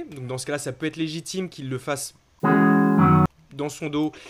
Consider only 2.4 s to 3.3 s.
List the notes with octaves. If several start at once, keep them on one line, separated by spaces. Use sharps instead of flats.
E3 G#3 C#4 F#4
F#2 D#3 F#3 B3